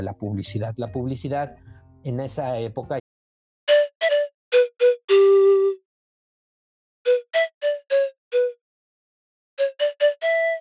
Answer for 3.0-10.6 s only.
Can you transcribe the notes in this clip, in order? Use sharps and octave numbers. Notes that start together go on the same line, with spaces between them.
D5
E5
D5
B4
B4
G4
B4
E5
D5
C#5
B4
C#5
D5
D5
E5